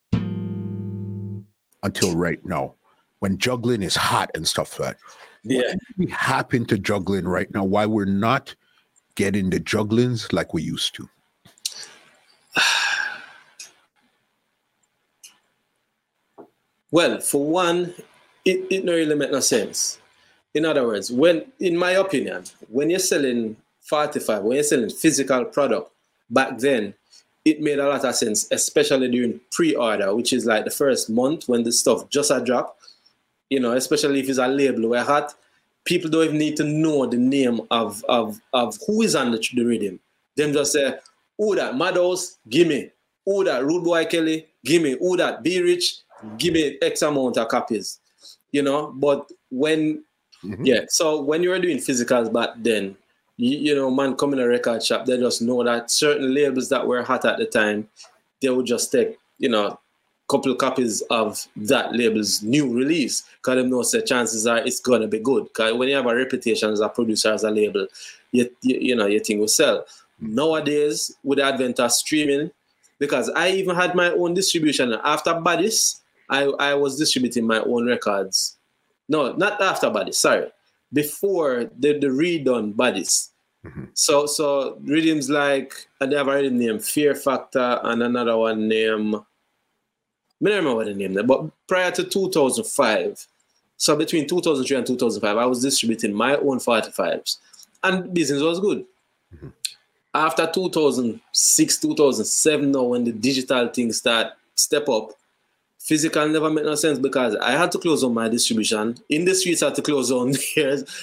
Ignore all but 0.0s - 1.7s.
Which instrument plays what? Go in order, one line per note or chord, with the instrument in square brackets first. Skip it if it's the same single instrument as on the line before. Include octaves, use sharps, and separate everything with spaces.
[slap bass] G#2 F3 G3 A#3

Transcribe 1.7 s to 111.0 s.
until right now when juggling is hot and stuff like that. Yeah. What happen to juggling right now? Why we're not getting the jugglings like we used to? Well, for one, it, it not really make no sense. In other words, when in my opinion, when you're selling 45, when you're selling physical product back then, it made a lot of sense, especially during pre-order, which is like the first month when the stuff just a drop. You know, especially if it's a label where hot, people don't even need to know the name of of, of who is on the, the rhythm. Them just say, "Who that Madhouse? Give me. Who that Rude Boy Kelly? Give me. Who that Be Rich? Give me X amount of copies." You know, but when mm-hmm. yeah, so when you were doing physicals back then, you, you know, man come in a record shop, they just know that certain labels that were hot at the time, they would just take, you know, couple copies of that label's new release because they know the chances are it's gonna be good. Because when you have a reputation as a producer as a label, you, you, you know your thing will sell. Nowadays, with the advent of streaming, because I even had my own distribution after Baddies, I, I was distributing my own records. No, not after Baddies, sorry before the, the redone Baddies. Mm-hmm. So so rhythms like and they have a rhythm named Fear Factor and another one named I don't remember what the name but prior to 2005, so between 2003 and 2005, I was distributing my own 45s and business was good. Mm-hmm. After 2006, 2007, now when the digital things start step up, physical never made no sense because I had to close on my distribution. In the streets, had to close on theirs.